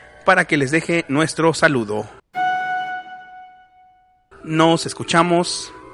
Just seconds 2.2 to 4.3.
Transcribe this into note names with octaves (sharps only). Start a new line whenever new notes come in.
F#5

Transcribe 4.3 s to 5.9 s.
Nos escuchamos